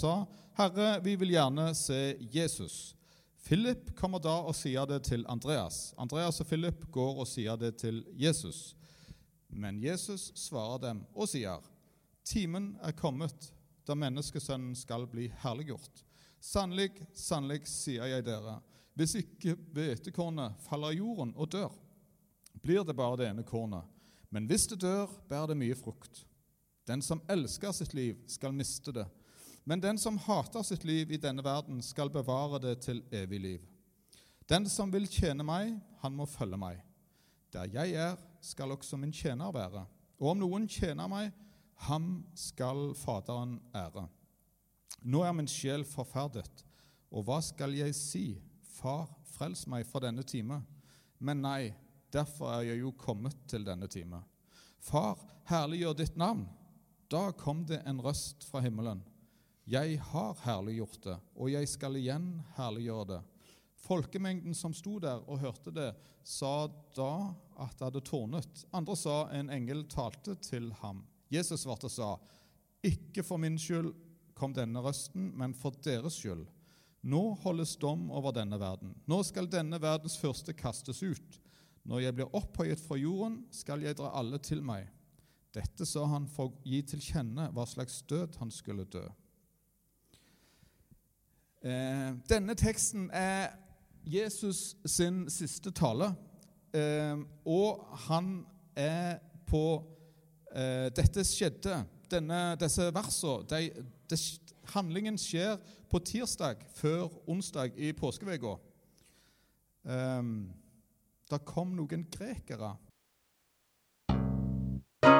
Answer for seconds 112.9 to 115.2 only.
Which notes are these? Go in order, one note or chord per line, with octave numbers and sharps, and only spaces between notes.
C2 A2
C#3 C#4 F4 B4 D#5 A#5 D#6